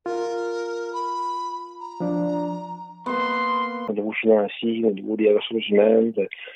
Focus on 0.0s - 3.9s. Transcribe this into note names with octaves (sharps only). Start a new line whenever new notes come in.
F4 A#4
B5
A#5
F3 D4 D5
A#3 B3 C6